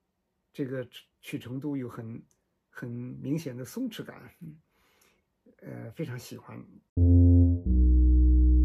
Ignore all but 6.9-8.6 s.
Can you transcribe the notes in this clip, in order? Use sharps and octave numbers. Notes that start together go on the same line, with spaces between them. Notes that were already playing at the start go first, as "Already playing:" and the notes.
F2
B1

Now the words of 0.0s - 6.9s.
这个去成都有很很明显的松弛感，呃，非常喜欢，